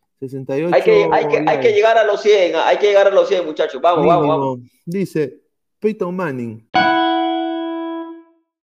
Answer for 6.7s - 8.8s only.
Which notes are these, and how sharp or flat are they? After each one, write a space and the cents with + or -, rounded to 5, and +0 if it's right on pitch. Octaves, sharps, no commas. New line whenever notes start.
E4 +5 F#5 +0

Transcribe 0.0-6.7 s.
68 Hay que, hay, que, hay que llegar a los 100, hay que llegar a los 100, muchachos. Vamos, vamos, vamos. Dice Peyton Manning.